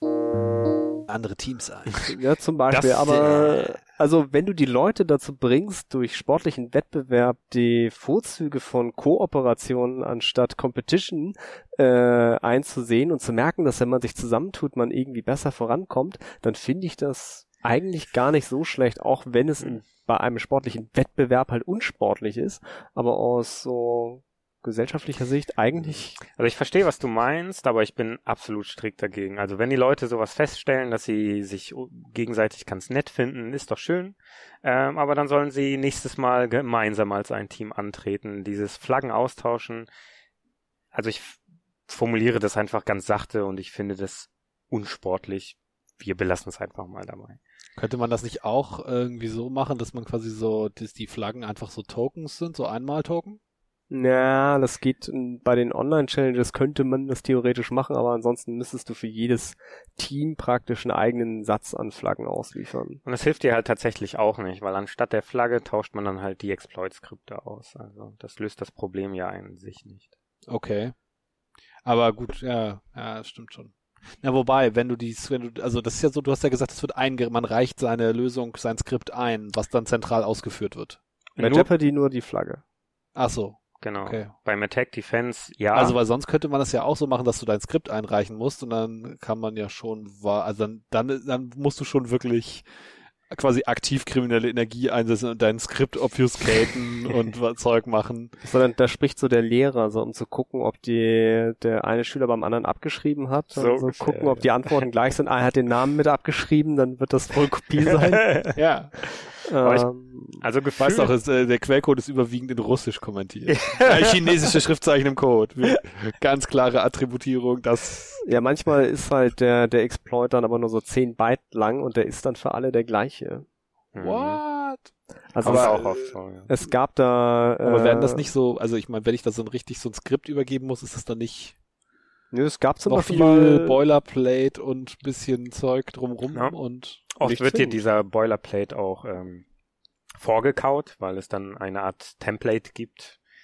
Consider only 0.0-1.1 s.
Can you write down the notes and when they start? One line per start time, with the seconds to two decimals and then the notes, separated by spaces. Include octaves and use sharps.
0.02 A#2 D#4
0.34 G#2
0.65 D#4